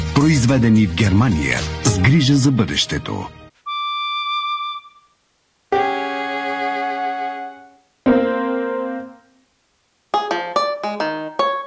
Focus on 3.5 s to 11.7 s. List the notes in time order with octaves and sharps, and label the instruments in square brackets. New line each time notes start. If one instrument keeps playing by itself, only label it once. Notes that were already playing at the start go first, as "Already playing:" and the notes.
[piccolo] D6
[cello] C#4 G#4 [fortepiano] G4 [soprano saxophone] F#5
[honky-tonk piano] A#3 C4
[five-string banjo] G#4
F3
D5
G#3
D#3
C#5